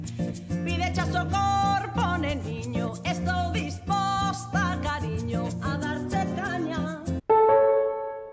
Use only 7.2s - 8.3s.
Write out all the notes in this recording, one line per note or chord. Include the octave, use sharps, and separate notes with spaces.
A4
C#5